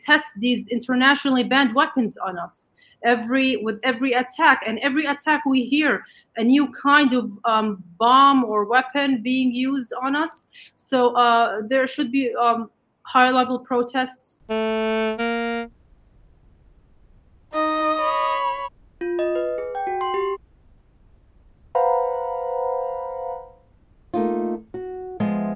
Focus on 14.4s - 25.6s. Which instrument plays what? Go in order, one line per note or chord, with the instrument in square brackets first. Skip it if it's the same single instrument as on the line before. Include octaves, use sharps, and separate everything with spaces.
[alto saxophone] A3
A#3
[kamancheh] D#4 [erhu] D#5
[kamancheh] C#5 B5
[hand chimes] F4
D#5
B4
G#4
G5
F#4
C6
G4
[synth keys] B4 C5 F5 F#5 A#5 B5
[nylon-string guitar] A3 A#3 D#4 F4
F#4
F3 G#3 B3 E5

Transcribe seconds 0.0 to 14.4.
test these internationally banned weapons on us. Every with every attack, and every attack we hear a new kind of um, bomb or weapon being used on us. So uh, there should be um, high level protests